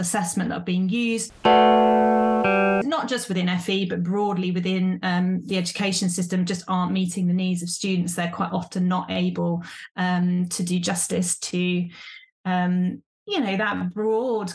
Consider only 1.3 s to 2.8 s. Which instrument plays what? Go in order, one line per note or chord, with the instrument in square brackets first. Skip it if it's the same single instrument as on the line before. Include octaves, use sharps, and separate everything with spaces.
[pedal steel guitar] A3 [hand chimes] F#4 B4 D5 F#5 A5
[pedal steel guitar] G3